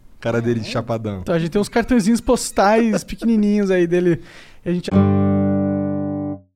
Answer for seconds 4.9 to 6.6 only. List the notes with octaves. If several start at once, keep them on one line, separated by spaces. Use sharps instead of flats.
G2 D3 G3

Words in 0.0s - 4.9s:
Cara dele de chapadão. Então a gente tem uns cartõezinhos postais pequenininhos aí dele e a gente